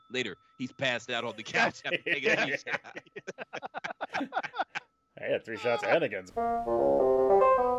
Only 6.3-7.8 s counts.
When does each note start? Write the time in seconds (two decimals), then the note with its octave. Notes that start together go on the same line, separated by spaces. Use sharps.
6.37 A#3
6.66 A#2
6.79 C#2
6.99 C3
7.17 C3
7.29 G3
7.41 C5
7.58 B3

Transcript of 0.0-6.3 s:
later he's passed out on the couch after taking a shot. I had three shots of Hennigan's.